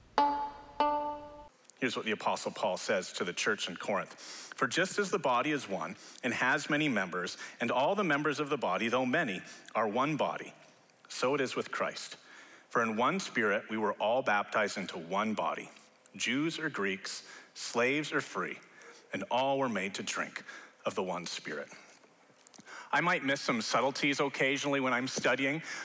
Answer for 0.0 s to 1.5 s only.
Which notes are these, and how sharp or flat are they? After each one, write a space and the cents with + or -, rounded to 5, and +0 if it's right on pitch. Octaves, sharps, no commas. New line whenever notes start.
D4 -35
D4 +5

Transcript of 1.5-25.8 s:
Here's what the Apostle Paul says to the church in Corinth For just as the body is one and has many members, and all the members of the body, though many, are one body, so it is with Christ. For in one spirit we were all baptized into one body, Jews or Greeks slaves or free, and all were made to drink of the one Spirit. I might miss some subtleties occasionally when I'm studying,